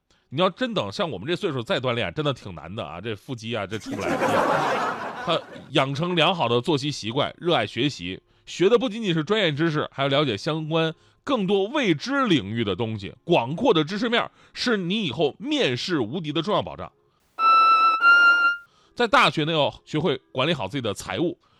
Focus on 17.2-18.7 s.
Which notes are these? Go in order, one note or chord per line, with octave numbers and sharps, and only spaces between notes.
E6
F6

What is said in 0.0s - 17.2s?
你要真等像我们这岁数再锻炼，真的挺难的啊。这腹肌啊，这出不来。他养成良好的作息习惯，热爱学习，学的不仅仅是专业知识，还要了解相关更多未知领域的东西。广阔的知识面是你以后面试无敌的重要保障。